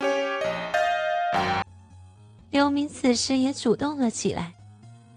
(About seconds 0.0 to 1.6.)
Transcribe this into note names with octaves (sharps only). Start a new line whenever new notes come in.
C#4 G4 C#5
A#1 D#5
D#5 F5 G6 A6
G#1 F#2 G5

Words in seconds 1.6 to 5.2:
刘明此时也主动了起来，